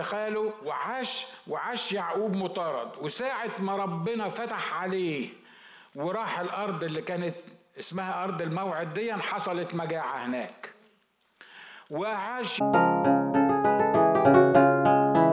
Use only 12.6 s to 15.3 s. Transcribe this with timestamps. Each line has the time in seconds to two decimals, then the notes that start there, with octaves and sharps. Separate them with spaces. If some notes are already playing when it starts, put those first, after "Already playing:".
Already playing: C#3 G#3
12.73 F3 A#4
13.04 C#3
13.34 C#3 A4
13.49 G#4
13.64 G#3 B4
13.79 A4
13.94 E3 G#4
14.15 G4
14.25 C#3
14.34 F#4
14.55 C#3 F4
14.85 G#3
15.15 E3 E4